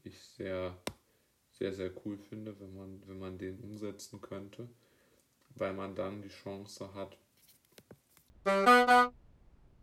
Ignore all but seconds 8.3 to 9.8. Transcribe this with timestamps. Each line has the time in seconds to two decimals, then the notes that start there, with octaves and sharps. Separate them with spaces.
8.47 G3
8.66 B3
8.88 B3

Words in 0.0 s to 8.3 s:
ich sehr, sehr, sehr cool finde, wenn man, wenn man den umsetzen könnte, weil man dann die Chance hat,